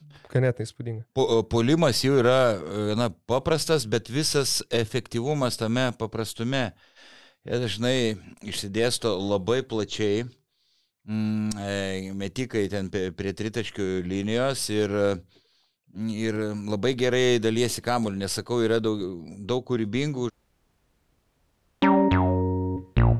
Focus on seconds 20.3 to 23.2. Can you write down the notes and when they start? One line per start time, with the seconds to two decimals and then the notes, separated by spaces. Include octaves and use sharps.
21.82 G3 C#4 A#5
22.11 F#2
22.97 A#1 A#2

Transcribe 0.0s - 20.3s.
ganėtinai įspūdinga. Po- Puolimas jau yra na, paprastas, bet visas efektyvumas tame paprastume jie dažnai išsidėsto labai plačiai. Mm, e, metikai ten prie tritaškių linijos ir, ir labai gerai dalysi kamuolį, nesakau, yra daug, daug kūrybingų